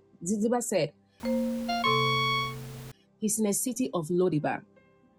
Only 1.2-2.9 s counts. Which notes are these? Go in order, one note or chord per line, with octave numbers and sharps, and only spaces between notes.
A#3 C5
F5
C3 A4 C6 C#6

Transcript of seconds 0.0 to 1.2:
Ziba said,